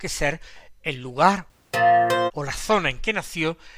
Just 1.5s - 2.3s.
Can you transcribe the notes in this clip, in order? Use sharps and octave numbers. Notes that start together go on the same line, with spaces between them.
A#2 F3
C5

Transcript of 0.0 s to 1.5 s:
que ser el lugar